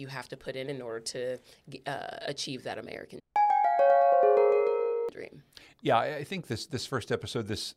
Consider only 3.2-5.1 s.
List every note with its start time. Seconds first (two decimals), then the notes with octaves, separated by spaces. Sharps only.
3.36 G#5
3.50 G5
3.64 F5
3.79 C#5
3.90 F5
4.01 C#5
4.12 C5
4.23 G#4
4.37 A#4
4.52 A#4
4.67 A#4